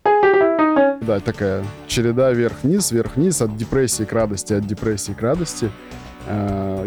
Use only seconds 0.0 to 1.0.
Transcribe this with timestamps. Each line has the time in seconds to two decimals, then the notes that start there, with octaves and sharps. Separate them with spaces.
0.06 G#4
0.23 G4
0.33 G4
0.41 E4
0.59 D#4
0.76 C#4